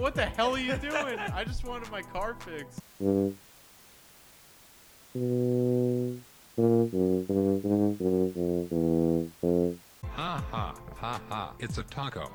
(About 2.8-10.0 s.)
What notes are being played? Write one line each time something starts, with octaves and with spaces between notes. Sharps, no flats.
G2
B2
A#2
F#2
G2
G#2
F#2
F2
E2
F2